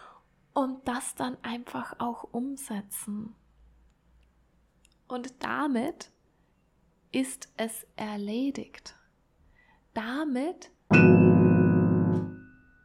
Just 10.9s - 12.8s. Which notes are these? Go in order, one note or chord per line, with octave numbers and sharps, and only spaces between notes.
G#1 B2 F3 F#6 D#7 E7